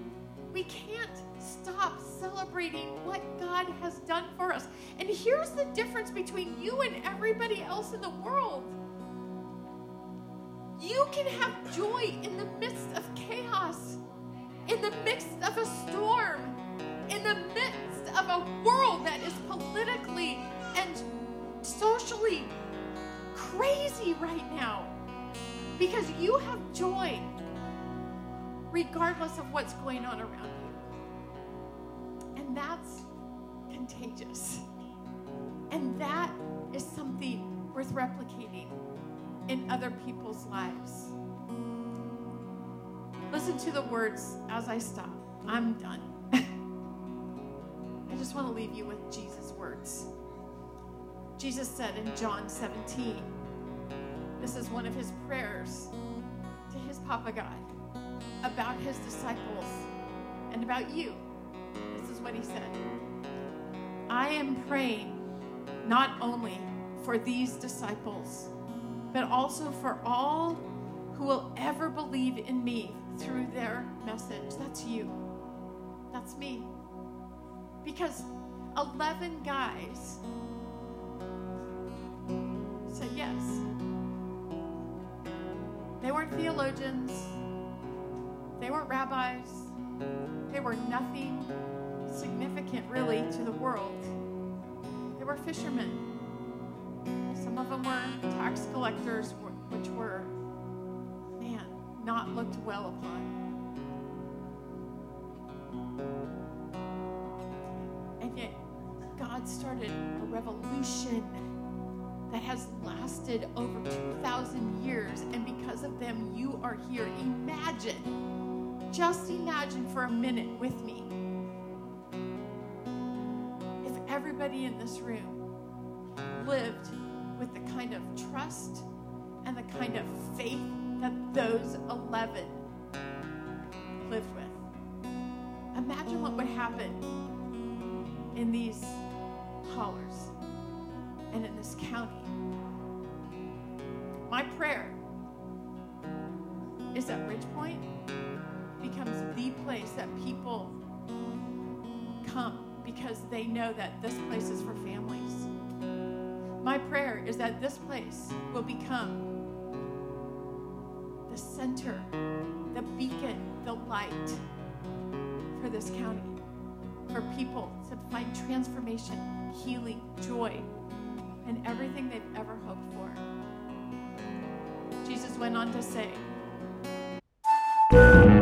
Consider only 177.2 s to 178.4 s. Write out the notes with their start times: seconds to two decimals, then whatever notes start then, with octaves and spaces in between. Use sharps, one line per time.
177.46 A5
177.92 A#1 B4
178.12 B1 F#2
178.23 G#2